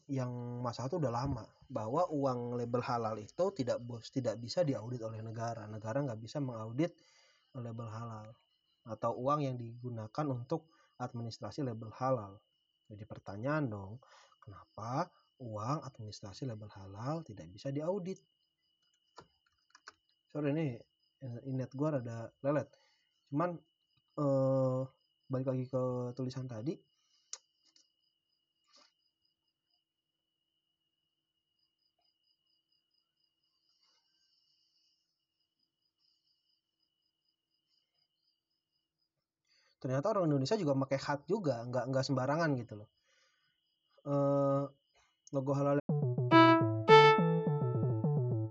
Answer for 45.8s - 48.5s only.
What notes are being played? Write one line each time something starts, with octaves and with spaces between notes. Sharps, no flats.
D3
B2
B2
B2 E4
A2
D3 A4
E3
D3
B2
A2
B2
A2
D3
B2
A2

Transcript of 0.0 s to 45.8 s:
yang masalah itu udah lama bahwa uang label halal itu tidak bos tidak bisa diaudit oleh negara. Negara nggak bisa mengaudit label halal atau uang yang digunakan untuk administrasi label halal. Jadi pertanyaan dong, kenapa uang administrasi label halal tidak bisa diaudit? Sorry ini internet gue rada lelet. Cuman eh, balik lagi ke tulisan tadi. Ternyata orang Indonesia juga pakai hat juga nggak nggak sembarangan gitu loh. Eh, logo halal